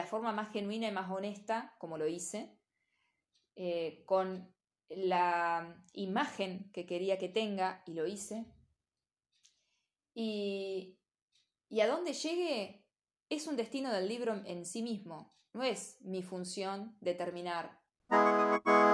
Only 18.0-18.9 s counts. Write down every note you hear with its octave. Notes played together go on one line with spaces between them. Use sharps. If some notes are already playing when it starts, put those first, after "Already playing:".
G#3 B3 E4 G#4 A#5
C#6
D#6
C#6
G#3 B3 E4 G#4 C#6